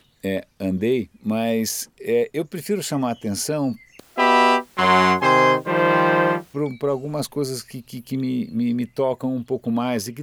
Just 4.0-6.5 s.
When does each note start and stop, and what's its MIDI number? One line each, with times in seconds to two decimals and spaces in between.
4.17 4.56 59
4.17 4.56 66
4.17 4.56 67
4.17 4.56 75
4.17 4.56 76
4.17 4.56 83
4.78 5.14 42
4.78 5.14 54
4.78 5.14 84
5.21 5.55 48
5.21 5.55 51
5.21 5.55 72
5.21 5.55 80
5.21 5.55 84
5.67 6.36 51
5.67 6.36 53
5.67 6.36 55
5.67 6.36 72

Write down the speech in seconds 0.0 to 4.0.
é, andei, mas é, eu prefiro chamar atenção